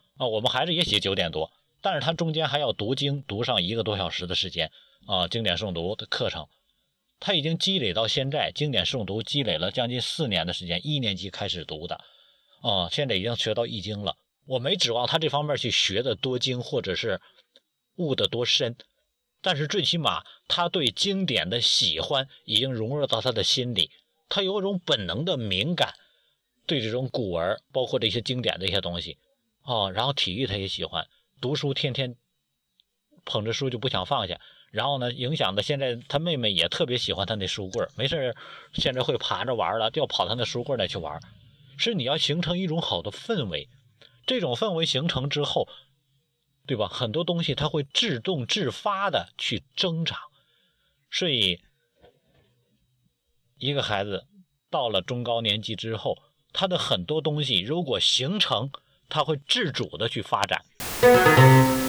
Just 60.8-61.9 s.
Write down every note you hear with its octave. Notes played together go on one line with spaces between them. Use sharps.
B3
F#3
D#3
C3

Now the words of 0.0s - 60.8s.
啊，我们孩子也写九点多，但是他中间还要读经，读上一个多小时的时间啊，经典诵读的课程，他已经积累到现在，经典诵读积累了将近四年的时间，一年级开始读的啊，现在已经学到易经了。我没指望他这方面去学的多精，或者是悟的多深，但是最起码他对经典的喜欢已经融入到他的心里。他有一种本能的敏感，对这种古文，包括这些经典的一些东西，哦，然后体育他也喜欢，读书天天捧着书就不想放下，然后呢，影响的现在他妹妹也特别喜欢他那书柜，没事现在会爬着玩了，就要跑他那书柜那去玩，是你要形成一种好的氛围，这种氛围形成之后，对吧？很多东西它会自动自发的去增长，所以一个孩子到了中高年级之后，他的很多东西如果形成，他会自主的去发展；